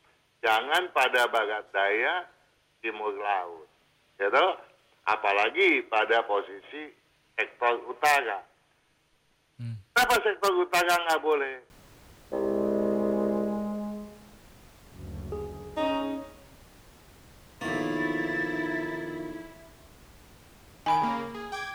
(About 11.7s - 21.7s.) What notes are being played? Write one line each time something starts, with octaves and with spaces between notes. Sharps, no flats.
C2 G#3
F#1 D2
G#4
C#4 D#4
B1 D#3 F3 A#3 E4 A6
D#3 G#5 B5 D7
C#3 A#3
G#4
G5 D6 G#6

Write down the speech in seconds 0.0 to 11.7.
Jangan pada barat daya timur laut. Gitu? Apalagi pada posisi sektor utara. Hmm. Kenapa sektor utara nggak boleh?